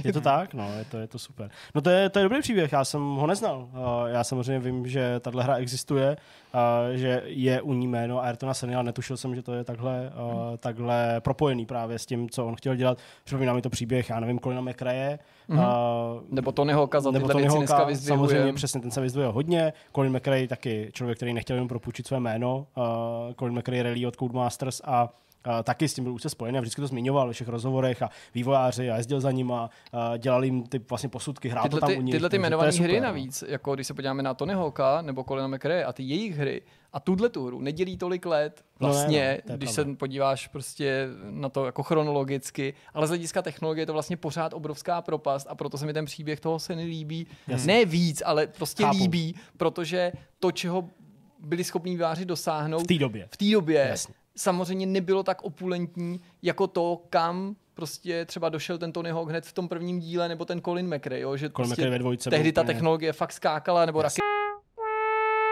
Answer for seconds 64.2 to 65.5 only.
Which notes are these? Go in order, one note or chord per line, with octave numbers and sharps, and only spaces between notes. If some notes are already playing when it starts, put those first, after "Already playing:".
Already playing: G#4
A4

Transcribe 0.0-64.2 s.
Je to tak, no, je to, je to super. No to je, to je dobrý příběh, já jsem ho neznal. Já samozřejmě vím, že tahle hra existuje, že je u ní jméno Ayrtona Seny, ale netušil jsem, že to je takhle, takhle propojený právě s tím, co on chtěl dělat. Připomíná mi to příběh, já nevím, Colina McRae. Mm-hmm. nebo Tonyho Hawka za nebo Tony Hawka, samozřejmě přesně, ten se vyzdvuje hodně. Colin McRae taky člověk, který nechtěl jenom propůjčit své jméno. Colin McRae Rally od Codemasters a taky s tím byl už se spojený a vždycky to zmiňoval ve všech rozhovorech a vývojáři a jezdil za nima, uh, dělali jim ty vlastně posudky, hrál tyhle to tam ty, u nich. Tyhle ty jmenované hry no. navíc, jako když se podíváme na Tony Hawka nebo Colina McRae a ty jejich hry a tuhle tu hru nedělí tolik let vlastně, no, ne, no, když pravda. se podíváš prostě na to jako chronologicky, ale z hlediska technologie je to vlastně pořád obrovská propast a proto se mi ten příběh toho se nelíbí. Jasně. Ne víc, ale prostě Chápu. líbí, protože to, čeho byli schopni výváři dosáhnout v té době. V té době Jasně samozřejmě nebylo tak opulentní jako to, kam prostě třeba došel ten Tony Hawk hned v tom prvním díle, nebo ten Colin McRae, jo, že Colin prostě ve dvojce tehdy ta technologie fakt skákala, nebo Jasně.